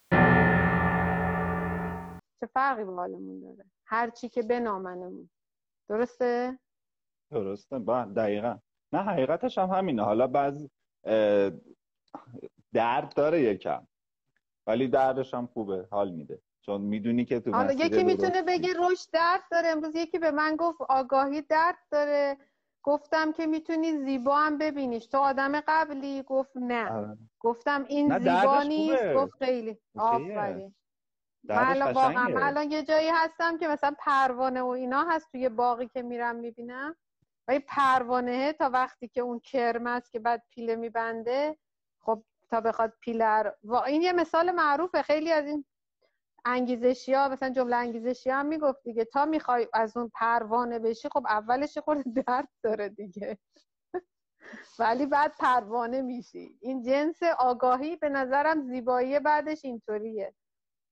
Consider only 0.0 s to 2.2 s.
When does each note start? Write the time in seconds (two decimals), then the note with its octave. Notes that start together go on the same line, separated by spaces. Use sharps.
0.12 F1 B1 E2